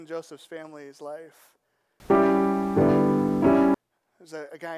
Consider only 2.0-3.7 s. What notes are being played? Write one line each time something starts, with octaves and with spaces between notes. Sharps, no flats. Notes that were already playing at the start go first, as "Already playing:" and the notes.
G3 C#4 E4 G4
D3 G3 B3 E4
G3 C#4 E4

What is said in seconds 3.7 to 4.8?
There's a, a guy